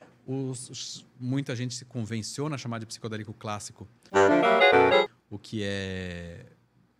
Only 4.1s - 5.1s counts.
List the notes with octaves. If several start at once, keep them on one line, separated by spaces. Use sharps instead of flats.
G2 G3
D3 F3 A3 D4
F#3 G3 A#3 E5
F4 F#4 G#4 B4 C#5
F#2 B2 A4
F3 G3 G#4 A4 B4 C#5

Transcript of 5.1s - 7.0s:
o que é